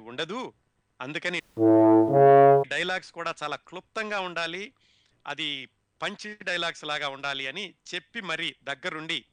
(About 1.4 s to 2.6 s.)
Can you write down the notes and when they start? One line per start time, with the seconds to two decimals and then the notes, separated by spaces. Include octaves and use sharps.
1.59 A2
2.11 C#3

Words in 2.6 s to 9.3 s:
డైలాగ్స్ కూడా చాలా క్లుప్తంగా ఉండాలి. అది పంచి డైలాగ్స్ లాగా ఉండాలి అని చెప్పి మరి దగ్గరుండి